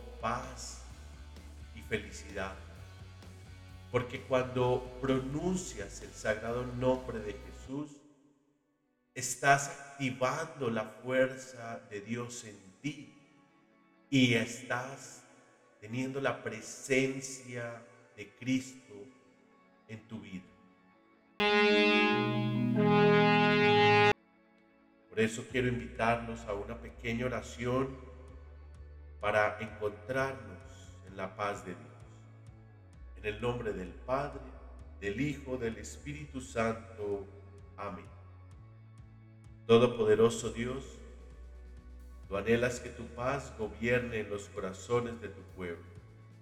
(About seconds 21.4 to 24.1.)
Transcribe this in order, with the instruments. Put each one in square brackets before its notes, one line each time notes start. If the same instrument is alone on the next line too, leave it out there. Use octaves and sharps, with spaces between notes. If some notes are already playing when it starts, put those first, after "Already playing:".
Already playing: [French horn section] G#3
[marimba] A3
D#4
F#4
B2
G#3
B3
[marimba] E3 [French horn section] G#3
[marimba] E3
B3
F#4
A2
A2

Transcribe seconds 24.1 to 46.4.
Por eso quiero invitarnos a una pequeña oración para encontrarnos en la paz de Dios. En el nombre del Padre, del Hijo, del Espíritu Santo. Amén. Todopoderoso Dios, tú anhelas que tu paz gobierne en los corazones de tu pueblo,